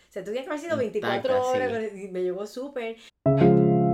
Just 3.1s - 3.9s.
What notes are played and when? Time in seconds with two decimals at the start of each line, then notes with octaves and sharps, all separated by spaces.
3.26 C#3 E5
3.41 F3 G#3 F5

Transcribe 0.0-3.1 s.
Sea, tuve que haber sido 24 horas, y me llegó súper.